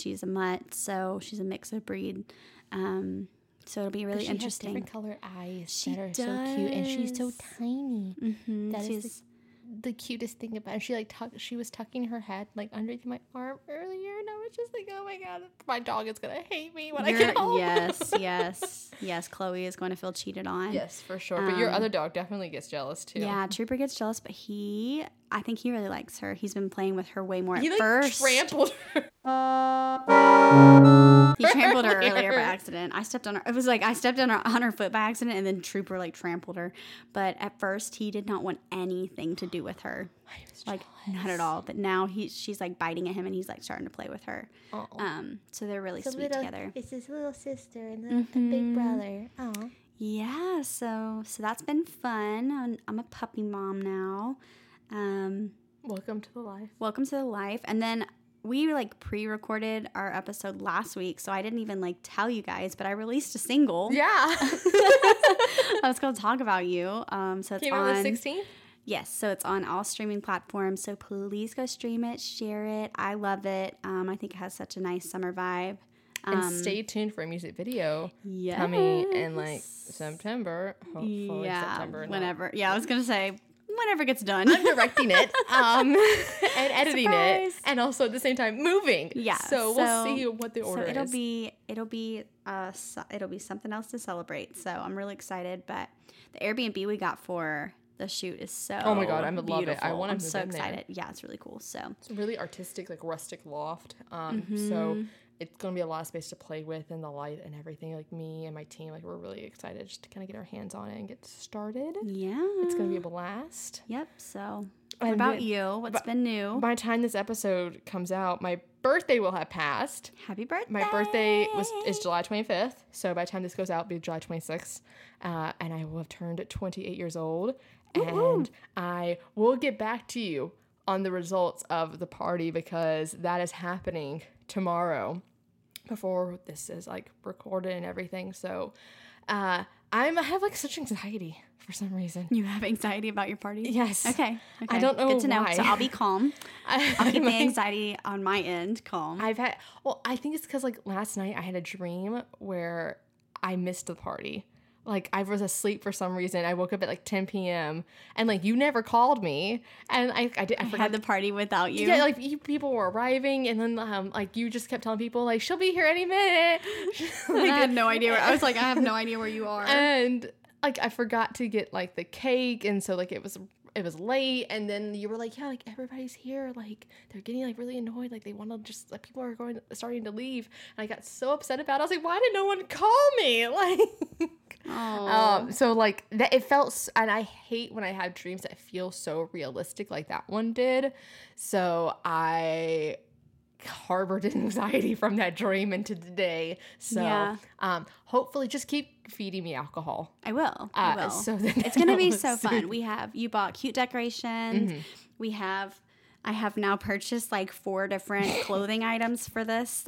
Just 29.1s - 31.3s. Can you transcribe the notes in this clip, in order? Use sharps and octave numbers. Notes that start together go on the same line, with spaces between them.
C4
G3 C#4 A#4 B5
C#3
D4 E6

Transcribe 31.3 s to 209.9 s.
He trampled her earlier by accident. I stepped on her. It was like I stepped on her on her foot by accident, and then Trooper like trampled her. But at first, he did not want anything to do with her, I was like not at all. But now he, she's like biting at him, and he's like starting to play with her. Aw. Um, so they're really sweet together. It's his little sister and the, the big brother. Oh, Yeah, so so that's been fun. I'm, I'm a puppy mom now. Um, Welcome to the life. welcome to the life and then we like pre-recorded our episode last week so i didn't even like tell you guys but i released a single Yeah, i was going to talk about you um so it's came on the 16th. yes so it's on all streaming platforms so please go stream it share it i love it um i think it has such a nice summer vibe And um, stay tuned for a music video yes. coming in like September. Hopefully yeah September. not- whenever yeah i was gonna say whenever it gets done I'm directing it, um, and editing Surprise. it, and also at the same time moving. Yeah, So, we'll see what the order so it'll is. be it'll be uh so- it'll be something else to celebrate. So I'm really excited. But the Airbnb we got for the shoot is so Oh my God, I would love it. I beautiful. wanna I'm move so in there. excited. Yeah, it's really cool. So It's a really artistic, like rustic loft. Um, Mm-hmm. so it's gonna be a lot of space to play with, and the light and everything. Like me and my team, like we're really excited just to kind of get our hands on it and get started. yeah, It's gonna be a blast. Yep. So What about you? What's been new? By the time this episode comes out, my birthday will have passed. Happy birthday. My birthday was is July 25th, so by the time this goes out, it'll be July 26th, uh, and I will have turned 28 years old, and I will get back to you on the results of the party because that is happening tomorrow, before this is like recorded and everything. So, uh, I'm I have like such anxiety for some reason. You have anxiety about your party? Yes. Okay. okay. I don't know Good to know. why. So I'll be calm. I, I'll keep the anxiety on my end calm. I've had well, I think it's because like last night I had a dream where I missed the party. Like I was asleep for some reason. I woke up at like 10 p.m. and like you never called me, and I I did I I forgot had the party without you. Yeah, like you, people were arriving, and then um, like you just kept telling people like she'll be here any minute. I had no idea. Where, I was like, I have no idea where you are. and like I forgot to get like the cake, and so like it was it was late, and then you were like, yeah, like everybody's here, like they're getting like really annoyed, like they want to just like people are going starting to leave, and I got so upset about. it. I was like, why did no one call me? Like, um, so like that it felt, and I hate when I have dreams that feel so realistic, like that one did. So I harbored anxiety from that dream into today. So Yeah. um, hopefully just keep feeding me alcohol. I will. I Uh, will. so it's gonna be so fun. We have you bought cute decorations. Mm-hmm. We have. I have now purchased like four different clothing items for this.